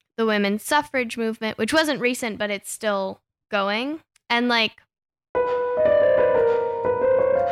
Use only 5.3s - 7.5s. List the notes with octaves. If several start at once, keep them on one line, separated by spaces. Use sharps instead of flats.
B4
D#5
D5
C5
B4
A#4
B4
C5
C#5
F5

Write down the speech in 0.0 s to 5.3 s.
the women's suffrage movement, which wasn't recent, but it's still going, and like